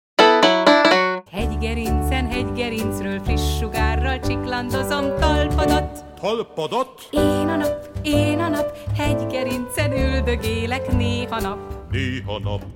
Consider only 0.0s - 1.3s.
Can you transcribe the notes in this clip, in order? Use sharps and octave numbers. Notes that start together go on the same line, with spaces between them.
B3 E4 A4
F#3 E4
D4 E4
E4
F#3 F#4